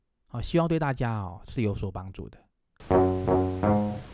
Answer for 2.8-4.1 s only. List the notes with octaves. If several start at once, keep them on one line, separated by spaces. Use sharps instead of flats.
F#2
F#2
G#2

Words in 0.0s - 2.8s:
好，希望对大家哦是有所帮助的。